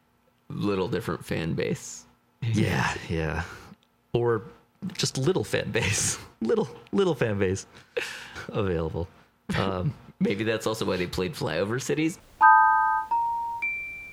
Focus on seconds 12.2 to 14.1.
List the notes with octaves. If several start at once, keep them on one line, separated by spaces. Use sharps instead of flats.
A5 B5 D#6 G6
A#5
D7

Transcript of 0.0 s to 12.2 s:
Little different fan base. yeah, yeah, or just little fan base, little little fan base available. Um, Maybe that's also why they played flyover cities.